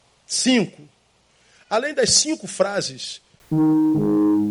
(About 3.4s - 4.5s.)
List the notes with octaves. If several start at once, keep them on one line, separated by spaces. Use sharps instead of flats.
D#3
G#2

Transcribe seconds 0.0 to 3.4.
Cinco. Além das cinco frases